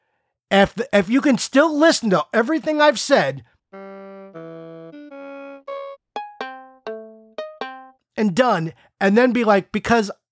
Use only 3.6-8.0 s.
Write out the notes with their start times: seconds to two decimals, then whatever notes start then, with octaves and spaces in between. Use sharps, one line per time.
3.73 G3
4.35 E3
4.93 D4
5.11 C#4
5.68 C#5
6.16 G#5
6.41 C4
6.87 A3
7.38 D#5
7.61 C4